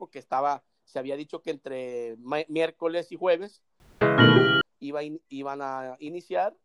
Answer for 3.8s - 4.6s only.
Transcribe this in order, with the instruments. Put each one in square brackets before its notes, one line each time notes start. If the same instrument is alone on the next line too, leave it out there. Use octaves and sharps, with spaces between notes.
[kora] C#3 E3 G#3
[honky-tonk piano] B2 D#3 A3 [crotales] F6 A#6 F#7
[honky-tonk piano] G4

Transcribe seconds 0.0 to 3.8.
porque estaba, se había dicho que entre miércoles y jueves